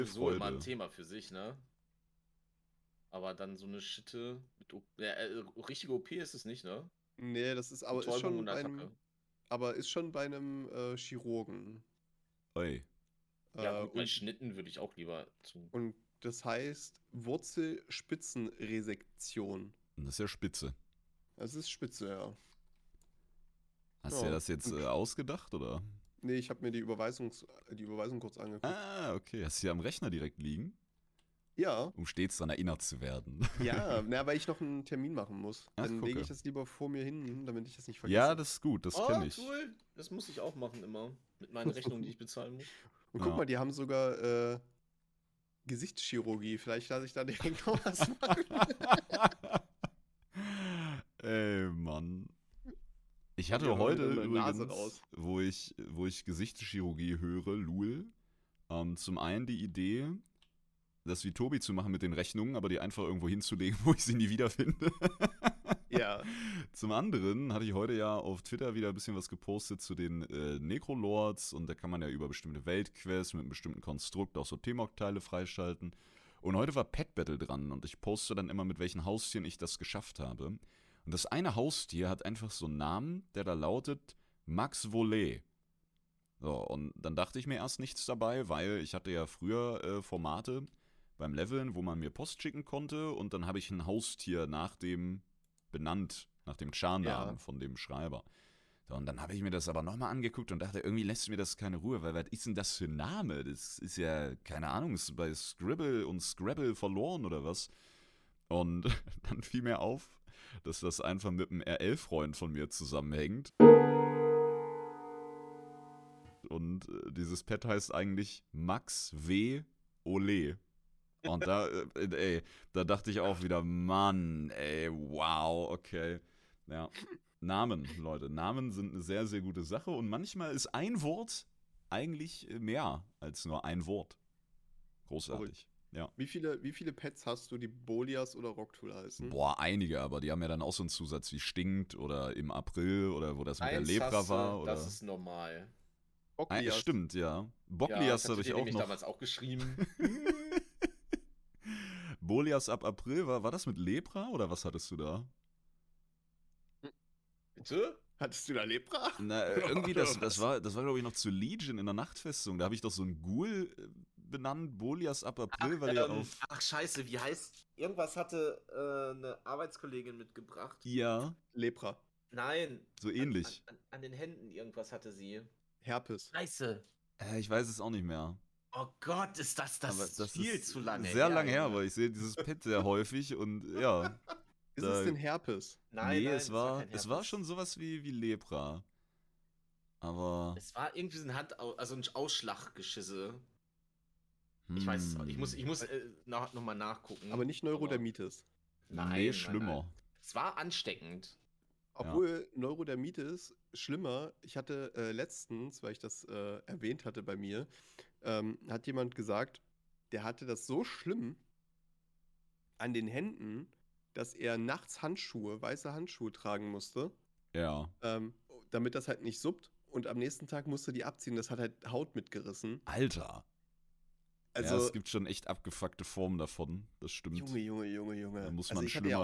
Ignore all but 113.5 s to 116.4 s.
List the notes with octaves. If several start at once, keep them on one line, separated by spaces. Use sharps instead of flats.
D3 B3 G#4 A#4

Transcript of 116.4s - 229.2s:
und äh, dieses Pet heißt eigentlich Max W. Ole. Und da, äh, ey, da dachte ich auch wieder, Mann, ey, wow, okay. Ja, Namen, Leute, Namen sind eine sehr, sehr gute Sache und manchmal ist ein Wort eigentlich mehr als nur ein Wort. Großartig. Ja. Wie viele, wie viele Pets hast du, die Bolias oder Rocktool heißen? Boah, einige, aber die haben ja dann auch so einen Zusatz wie stinkt oder im April oder wo das mit Eins der Lepra du, war. Oder? Das ist normal. Ah, Boklias. stimmt, ja. Ja, Boklias das habe ich auch noch. damals auch geschrieben. Bolias ab April, war, war das mit Lepra oder was hattest du da? Bitte? Hattest du da Lepra? Na, äh, irgendwie, das, das war, das war glaube ich, noch zu Legion in der Nachtfestung. Da habe ich doch so einen Ghoul äh, benannt, Bolias ab April, weil er ähm, auf. ach scheiße, wie heißt. Irgendwas hatte äh, eine Arbeitskollegin mitgebracht. Ja, Lepra. Nein. so ähnlich. An, an, an den Händen irgendwas hatte sie. Herpes. Scheiße. Äh, ich weiß es auch nicht mehr. Oh Gott, ist das das, aber das viel ist zu lange Sehr her, lange her, aber ich sehe dieses Pet sehr häufig und ja. Ist Da- es denn Herpes? Nein, nee, nein, es war, es war schon sowas wie, wie Lepra. Aber. Es war irgendwie so ein Hand, also ein Ausschlaggeschisse. Ich hm. weiß es auch. nicht. Ich muss, ich muss äh, nach, nochmal nachgucken. Aber nicht Neurodermitis. Nein, nee, nein, schlimmer. nein. Es war ansteckend. Obwohl Neurodermitis schlimmer, ich hatte äh, letztens, weil ich das äh, erwähnt hatte bei mir, ähm, hat jemand gesagt, der hatte das so schlimm an den Händen, dass er nachts Handschuhe, weiße Handschuhe tragen musste, Ja. ähm, damit das halt nicht suppt. Und am nächsten Tag musste die abziehen, das hat halt Haut mitgerissen. Alter. Also, ja, es gibt schon echt abgefuckte Formen davon. Das stimmt. Junge, Junge, Junge, Junge. Da muss also man ich hatte schlimmer